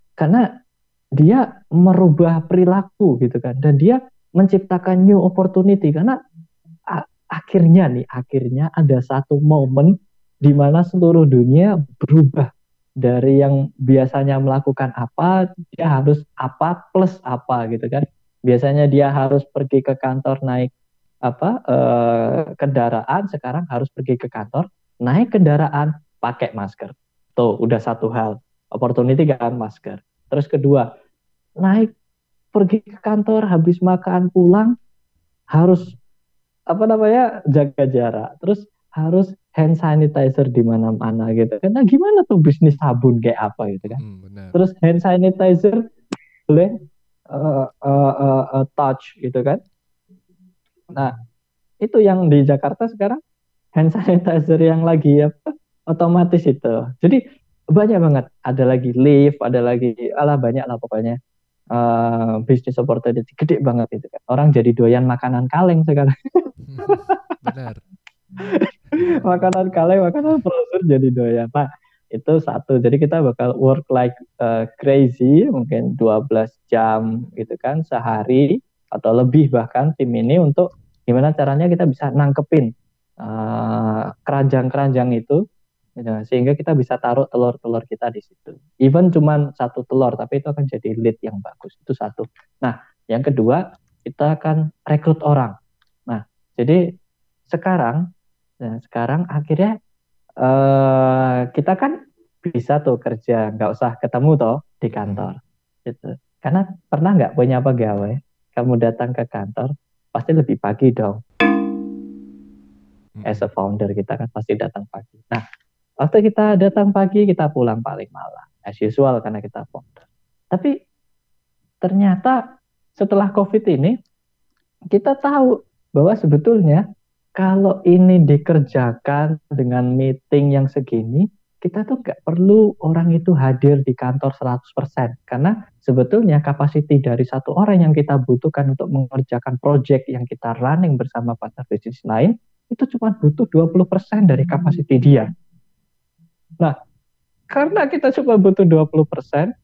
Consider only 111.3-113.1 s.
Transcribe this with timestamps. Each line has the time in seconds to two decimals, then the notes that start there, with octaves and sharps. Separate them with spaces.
111.40 G#3 C#4 D4 E4 A#4 F5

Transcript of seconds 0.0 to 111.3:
karena dia merubah perilaku gitu kan. Dan dia menciptakan new opportunity. Karena akhirnya nih akhirnya ada satu momen di mana seluruh dunia berubah dari yang biasanya melakukan apa dia harus apa plus apa gitu kan. Biasanya dia harus pergi ke kantor naik apa eh, kendaraan sekarang harus pergi ke kantor naik kendaraan pakai masker. Tuh udah satu hal. Opportunity kan masker terus kedua naik pergi ke kantor habis makan pulang harus apa namanya jaga jarak terus harus hand sanitizer di mana-mana gitu. Karena gimana tuh bisnis sabun kayak apa gitu kan. Hmm, Terus hand sanitizer boleh uh, uh, uh, uh, touch gitu kan. Nah, itu yang di Jakarta sekarang hand sanitizer yang lagi apa otomatis itu. Jadi banyak banget. Ada lagi lift, ada lagi alah banyak lah pokoknya. Uh, bisnis opportunity gede banget itu kan. Orang jadi doyan makanan kaleng sekarang. Benar. makanan kaleng, makanan frozen jadi doyan. Nah, itu satu. Jadi kita bakal work like uh, crazy, mungkin 12 jam gitu kan sehari atau lebih bahkan tim ini untuk gimana caranya kita bisa nangkepin uh, keranjang-keranjang itu ya, sehingga kita bisa taruh telur-telur kita di situ. Even cuma satu telur, tapi itu akan jadi lead yang bagus. Itu satu. Nah, yang kedua kita akan rekrut orang. Nah, jadi sekarang, nah sekarang akhirnya uh, kita kan bisa tuh kerja, nggak usah ketemu toh di kantor, gitu. Karena pernah nggak punya pegawai, kamu datang ke kantor, pasti lebih pagi dong.